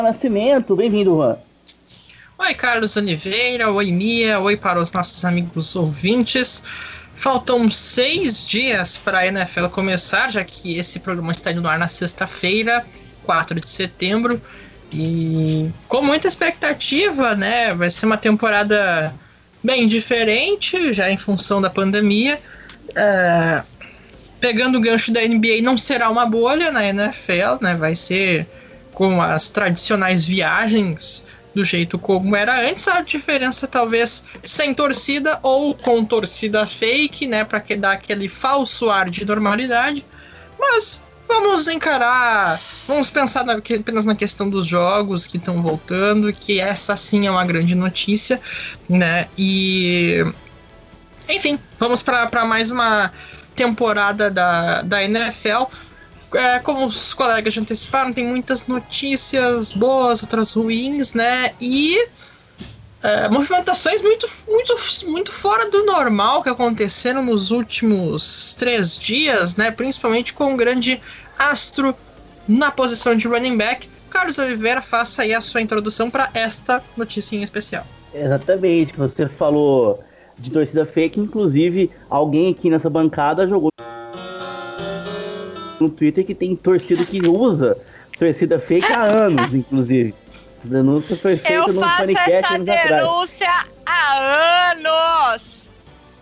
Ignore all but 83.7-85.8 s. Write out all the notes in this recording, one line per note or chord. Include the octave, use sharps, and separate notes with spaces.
A#2
F#3 A#3
A#2 C4 C#4 F4
F3 G3 A#3 D4 G4
F#2 G#3 G#4 C#5 D5 B5
E4